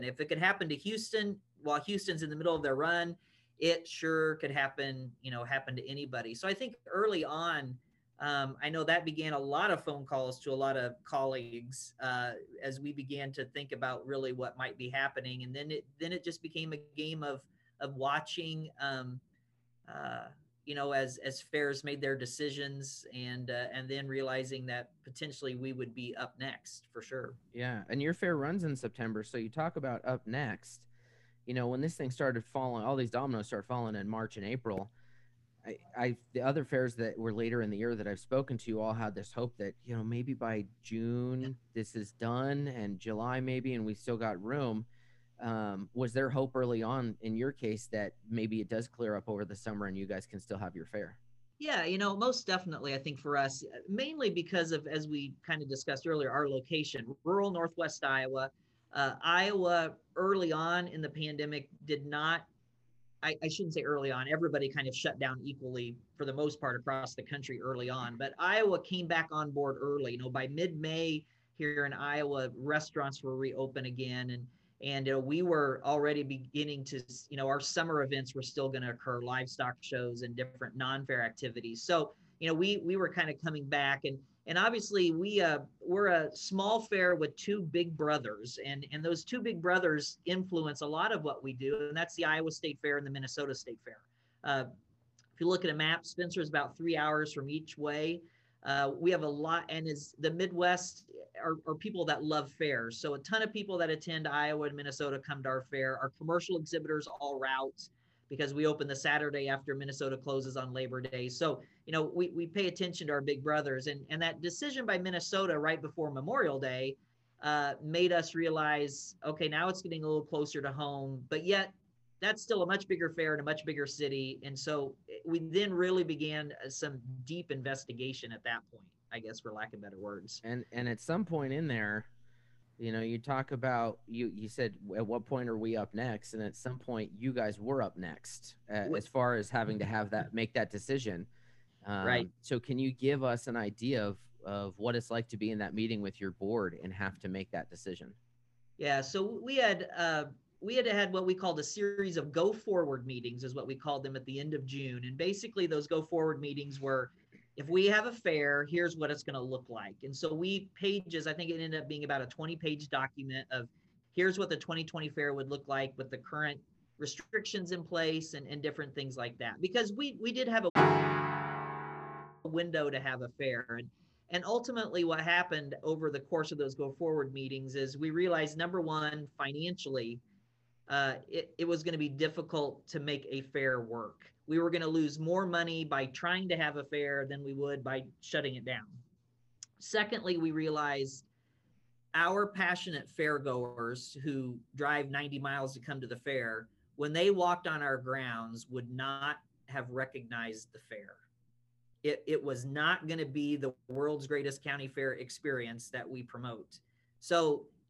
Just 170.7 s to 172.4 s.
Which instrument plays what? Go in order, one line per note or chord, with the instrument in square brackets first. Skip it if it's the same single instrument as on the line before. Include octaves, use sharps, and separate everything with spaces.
[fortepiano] D2 G2 E3 F#4 G#4 A#4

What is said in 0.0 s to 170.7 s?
If it could happen to Houston while Houston's in the middle of their run, it sure could happen. You know, happen to anybody. So I think early on. Um, I know that began a lot of phone calls to a lot of colleagues uh, as we began to think about really what might be happening, and then it then it just became a game of of watching um, uh, you know, as as fairs made their decisions and uh, and then realizing that potentially we would be up next for sure. Yeah, and your fair runs in September, so you talk about up next. You know, when this thing started falling, all these dominoes start falling in March and April. I, I the other fairs that were later in the year that I've spoken to all had this hope that you know maybe by June yeah. this is done and July maybe and we still got room um, was there hope early on in your case that maybe it does clear up over the summer and you guys can still have your fair? Yeah, you know, most definitely, I think for us, mainly because of, as we kind of discussed earlier, our location, rural Northwest Iowa. Uh, Iowa, early on in the pandemic, did not, I, I shouldn't say early on, everybody kind of shut down equally for the most part across the country early on, but Iowa came back on board early. You know, by mid May here in Iowa, restaurants were reopened again. And, and we were already beginning to you know our summer events were still going to occur livestock shows and different non-fair activities. So you know we we were kind of coming back and and obviously we uh, we're a small fair with two big brothers and and those two big brothers influence a lot of what we do and that's the iowa state fair and the minnesota state fair. Uh, if you look at a map spencer is about three hours from each way uh, we have a lot, and is the Midwest are, are, people that love fairs. So a ton of people that attend Iowa and Minnesota come to our fair. Our commercial exhibitors all route because we open the Saturday after Minnesota closes on Labor Day. So you know we we pay attention to our big brothers, and and that decision by Minnesota right before Memorial Day uh, made us realize, okay, now it's getting a little closer to home, but yet that's still a much bigger fair in a much bigger city. And so we then really began uh, some deep investigation at that point, I guess, for lack of better words. And and at some point in there, you know, you talk about you you said at what point are we up next? And at some point, you guys were up next uh, as far as having to have that make that decision. Um, Right. So, can you give us an idea of of what it's like to be in that meeting with your board and have to make that decision? Yeah, so we had uh, we had had what we called a series of go forward meetings, is what we called them at the end of June, and basically those go forward meetings were, if we have a fair, here's what it's going to look like, and so we pages, I think it ended up being about a 20 page document of, here's what the 2020 fair would look like with the current restrictions in place and, and different things like that, because we we did have a